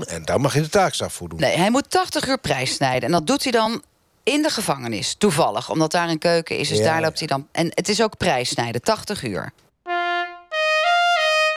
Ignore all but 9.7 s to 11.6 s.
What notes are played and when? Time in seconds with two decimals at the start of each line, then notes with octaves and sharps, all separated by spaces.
9.88 F4
10.53 D#5
10.84 F5
11.17 D#5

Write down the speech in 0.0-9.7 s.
En dan mag je de taakstraf voldoen. Nee, hij moet 80 uur prijs snijden. En dat doet hij dan in de gevangenis, toevallig. Omdat daar een keuken is, dus daar loopt hij dan... En het is ook prijs snijden, 80 uur.